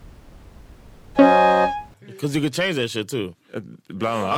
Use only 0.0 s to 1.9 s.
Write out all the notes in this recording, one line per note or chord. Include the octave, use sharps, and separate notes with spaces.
F#3 C#4 C5 D#5 G#5